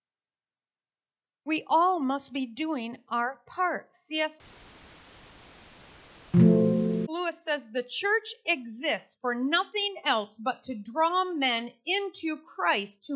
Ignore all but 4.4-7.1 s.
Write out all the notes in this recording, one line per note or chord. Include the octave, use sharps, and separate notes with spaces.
B2 F3 A3